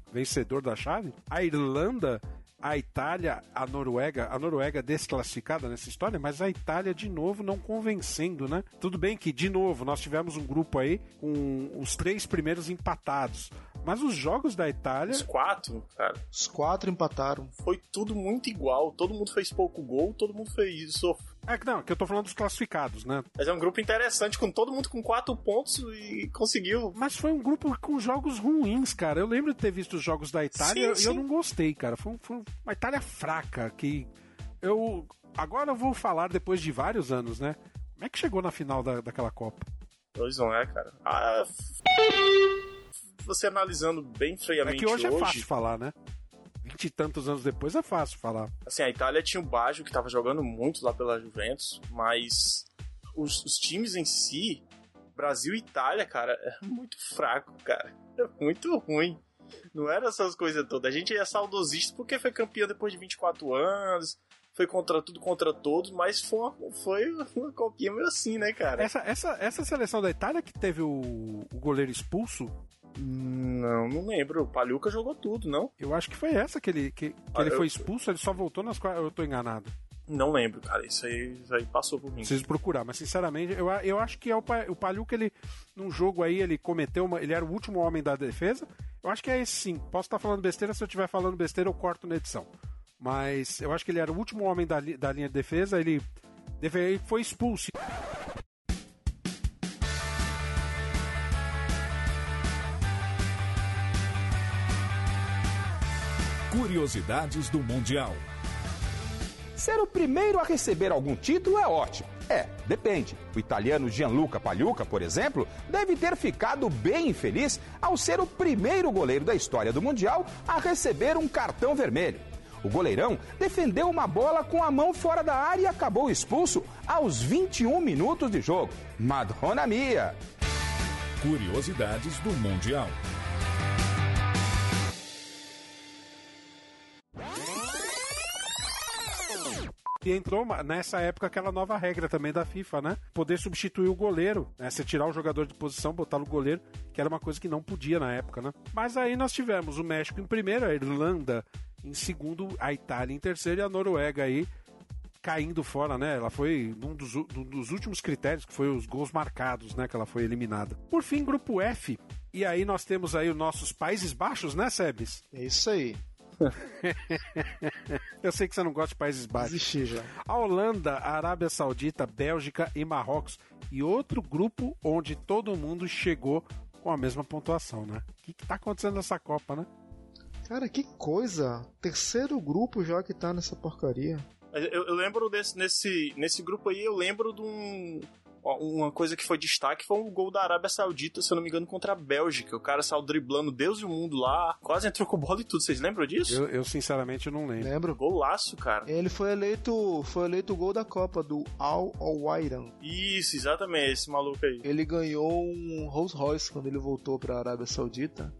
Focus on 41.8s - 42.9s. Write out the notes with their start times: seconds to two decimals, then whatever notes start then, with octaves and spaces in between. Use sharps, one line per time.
41.86 F#5
41.98 A4
42.10 G4